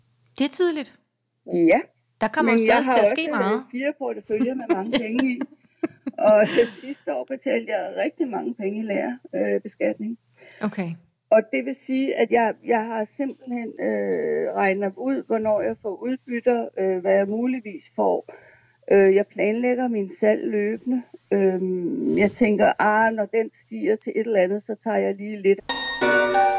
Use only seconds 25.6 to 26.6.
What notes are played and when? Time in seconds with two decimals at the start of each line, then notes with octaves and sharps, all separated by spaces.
25.69 A#5
26.01 B3 F#4 A#4 D5
26.34 G5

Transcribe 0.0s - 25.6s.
Det er tidligt. Ja, Der kommer men jo jeg stadig har til at ske meget. fire porteføljer med mange penge i. Og sidste år betalte jeg rigtig mange penge i lærerbeskatning. Øh. Okay. Og det vil sige, at jeg, jeg har simpelthen øh, regnet ud, hvornår jeg får udbytter, øh, hvad jeg muligvis får. Øh, jeg planlægger min salg løbende. Øh, jeg tænker, ah, når den stiger til et eller andet, så tager jeg lige lidt